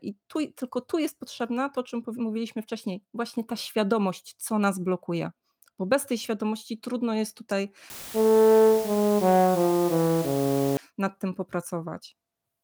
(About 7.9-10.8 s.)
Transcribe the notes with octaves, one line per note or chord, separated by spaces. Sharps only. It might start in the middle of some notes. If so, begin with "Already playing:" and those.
A3
G#3
F#3
F3
E3
C#3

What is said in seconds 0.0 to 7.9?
I tu, tylko tu jest potrzebna to, o czym mówiliśmy wcześniej, właśnie ta świadomość, co nas blokuje. Bo bez tej świadomości trudno jest tutaj